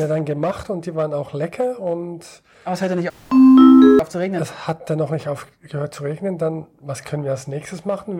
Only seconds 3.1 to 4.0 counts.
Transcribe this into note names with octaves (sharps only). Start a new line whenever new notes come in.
C4
E4
G#4